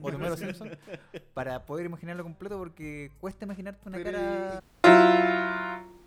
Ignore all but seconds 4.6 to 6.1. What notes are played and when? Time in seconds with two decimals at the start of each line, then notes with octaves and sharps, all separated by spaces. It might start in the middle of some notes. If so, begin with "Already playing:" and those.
4.84 F#3 E4 F4